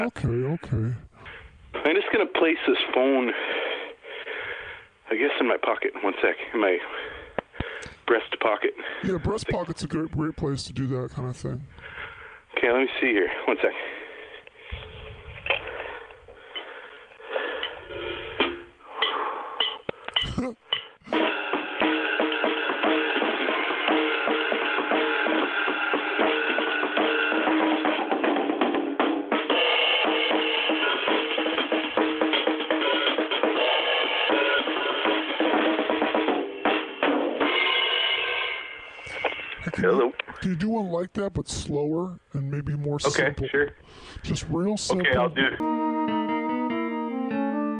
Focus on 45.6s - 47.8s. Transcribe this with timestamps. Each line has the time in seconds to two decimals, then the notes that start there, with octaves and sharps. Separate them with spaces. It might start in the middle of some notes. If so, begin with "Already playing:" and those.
Already playing: A#3 D#4
46.08 A3
46.29 A#3
46.49 B3
46.70 A#3 E4
46.90 D#4
47.10 C4
47.30 A3 C#4
47.52 D4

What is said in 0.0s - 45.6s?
Okay, okay. I'm just gonna place this phone. I guess in my pocket. One sec. In my breast pocket. Yeah, breast pocket's a great great place to do that kind of thing. Okay, let me see here. One sec. Hey, Can Hello. You, can you do one like that, but slower and maybe more Okay, simple? sure. Just real simple. Okay, I'll do